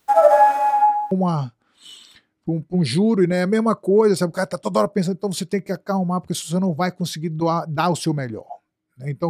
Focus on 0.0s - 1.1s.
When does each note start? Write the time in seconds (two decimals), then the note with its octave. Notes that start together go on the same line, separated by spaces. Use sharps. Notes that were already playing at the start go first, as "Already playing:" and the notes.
0.08 G#5
0.15 E5
0.22 D5
0.29 G#5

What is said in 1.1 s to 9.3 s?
uma pra um, pra um júri, né? É a mesma coisa, sabe? O cara tá toda hora pensando, então você tem que acalmar, porque você não vai conseguir doar- dar o seu melhor. né? Então